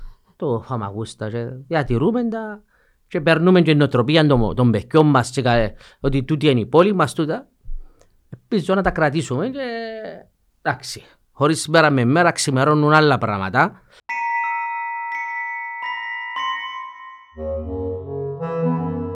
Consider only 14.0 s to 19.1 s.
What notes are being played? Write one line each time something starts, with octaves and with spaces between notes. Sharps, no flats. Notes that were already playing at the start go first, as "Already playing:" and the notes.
A#5 B6 C#7 D#7
E6
B6 C#7
B5 A#6 B6
C6 A#6 C#7
D#2
F#2
C#3
E3
B3
F#2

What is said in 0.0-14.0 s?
το φαμαγούστα, και διατηρούμε τα και περνούμε και νοοτροπία των, των παιδιών μας ότι τούτη είναι η πόλη μας τούτα. Ελπίζω να τα κρατήσουμε και εντάξει. Χωρίς μέρα με μέρα ξημερώνουν άλλα πράγματα